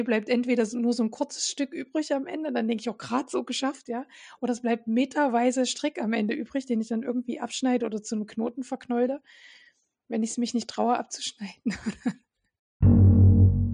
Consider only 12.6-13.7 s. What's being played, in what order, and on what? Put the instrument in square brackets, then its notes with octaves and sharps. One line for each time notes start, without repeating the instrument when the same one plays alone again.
[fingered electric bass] F#1 G2 A#3